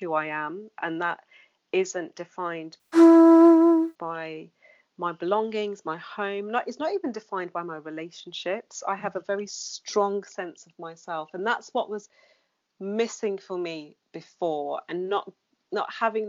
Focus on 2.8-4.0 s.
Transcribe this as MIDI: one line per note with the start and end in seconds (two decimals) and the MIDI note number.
2.94 3.80 64